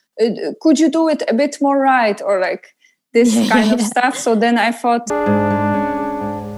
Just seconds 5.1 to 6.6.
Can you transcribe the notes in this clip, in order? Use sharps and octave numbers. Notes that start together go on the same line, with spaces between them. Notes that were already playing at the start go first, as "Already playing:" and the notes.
Already playing: D4 G#4
G#2
G#3
C#4
G#4
G#2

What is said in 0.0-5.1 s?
uh, could you do it a bit more right, or like this yeah, kind of stuff. So then I thought